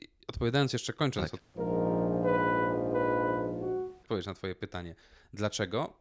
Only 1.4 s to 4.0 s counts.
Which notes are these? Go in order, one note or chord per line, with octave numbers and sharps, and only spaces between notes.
A#1 G#2 F3 A#4
B4
B4
F#4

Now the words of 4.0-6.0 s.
odpowiedź na Twoje pytanie, dlaczego?